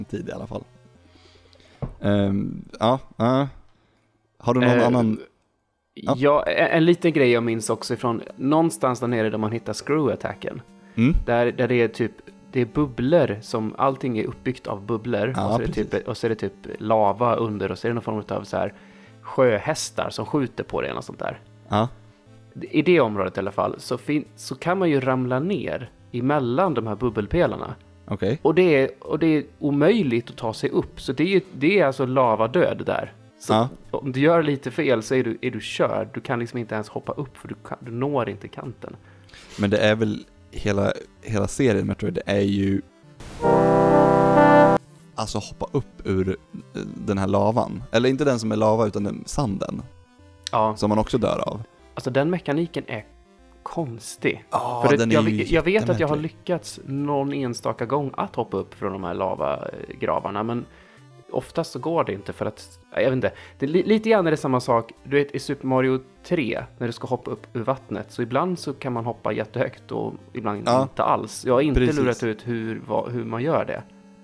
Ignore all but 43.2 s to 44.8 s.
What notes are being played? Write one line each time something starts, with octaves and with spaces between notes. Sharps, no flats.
C3 E3 G3 A#4
D4
D4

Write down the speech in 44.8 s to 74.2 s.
alltså hoppa upp ur eh, den här lavan. Eller inte den som är lava utan den sanden, Ja, som man också dör av. alltså den mekaniken är konstig. Ja, För det, är jag, jag vet att jag har lyckats någon enstaka gång att hoppa upp från de här lavagravarna, men oftast så går det inte för att, jag vet inte, det lite grann är det samma sak, du vet i Super Mario 3, när du ska hoppa upp ur vattnet, så ibland så kan man hoppa jättehögt och ibland Ja. inte alls. Jag har inte Precis. lurat ut hur, vad, hur man gör det,